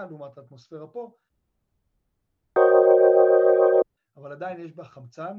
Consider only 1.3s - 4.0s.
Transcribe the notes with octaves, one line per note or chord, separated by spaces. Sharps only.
F#4 A#4 C5 C#5 D#5 G5